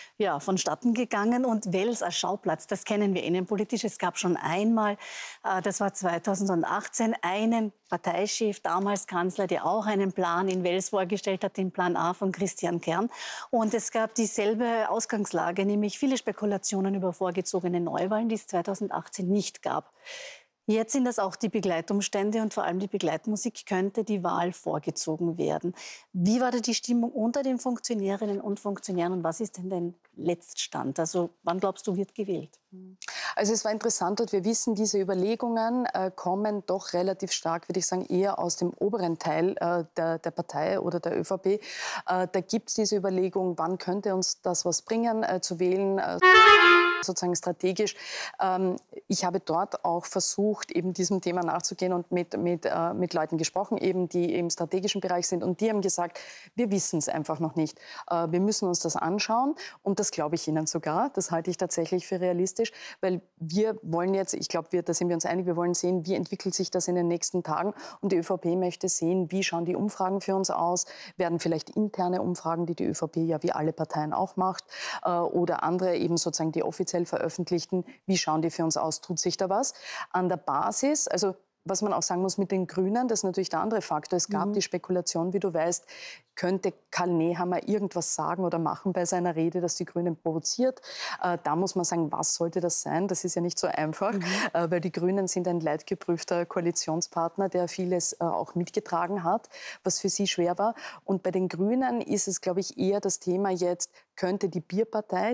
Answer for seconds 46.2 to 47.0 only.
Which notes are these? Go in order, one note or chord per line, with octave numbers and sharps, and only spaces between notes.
F#4
A4
G#4
F4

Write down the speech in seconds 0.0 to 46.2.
ja, vonstatten gegangen und Wels als Schauplatz, das kennen wir innenpolitisch. Es gab schon einmal, äh, das war 2018, einen Parteichef, damals Kanzler, der auch einen Plan in Wels vorgestellt hat, den Plan A von Christian Kern. Und es gab dieselbe Ausgangslage, nämlich viele Spekulationen über vorgezogene Neuwahlen, die es 2018 nicht gab. Jetzt sind das auch die Begleitumstände und vor allem die Begleitmusik könnte die Wahl vorgezogen werden. Wie war da die Stimmung unter den Funktionärinnen und Funktionären und was ist denn der Letztstand? Also wann glaubst du, wird gewählt? Also es war interessant und wir wissen, diese Überlegungen äh, kommen doch relativ stark, würde ich sagen, eher aus dem oberen Teil äh, der, der, Partei oder der ÖVP. Äh, da gibt es diese Überlegung, wann könnte uns das was bringen, äh, zu wählen, äh,